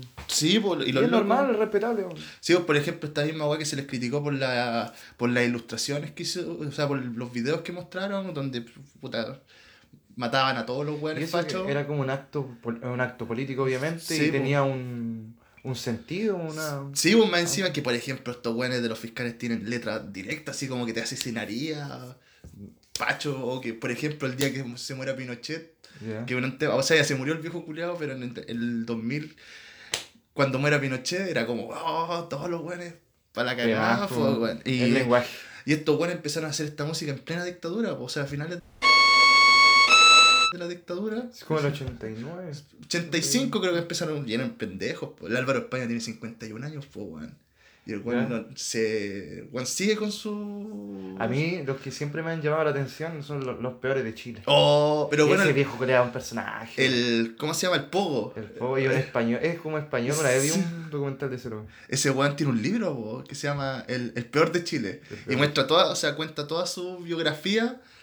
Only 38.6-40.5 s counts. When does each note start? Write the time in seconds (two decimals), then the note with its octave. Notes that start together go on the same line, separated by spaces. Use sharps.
38.84 C#6
39.89 E6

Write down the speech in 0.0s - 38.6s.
Sí, y y los es normal, es respetable. Sí, pues, por ejemplo, esta misma weá que se les criticó por la por las ilustraciones que hizo, o sea, por los videos que mostraron, donde puta, mataban a todos los weones fachos. era como un acto, un acto político, obviamente, Sí, y tenía un, un sentido, una... Sí, pues más encima que, por ejemplo, estos weones de los fiscales tienen letras directas, así como que te asesinaría, Pacho, o que, por ejemplo, el día que se muera Pinochet, Ya. que un tema- o sea, ya se murió el viejo culiado, pero en el, el 2000, cuando muera Pinochet, era como, oh, todos los weones, para la cagada. Y, El lenguaje. y estos weones empezaron a hacer esta música en plena dictadura, o sea, a finales